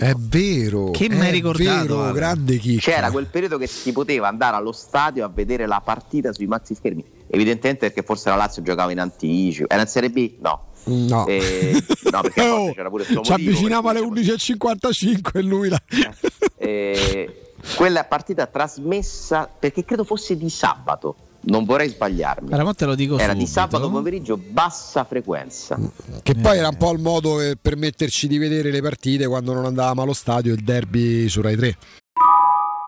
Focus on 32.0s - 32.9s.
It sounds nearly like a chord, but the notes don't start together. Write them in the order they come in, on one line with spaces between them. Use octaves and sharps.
B5 D#6 D6 G#5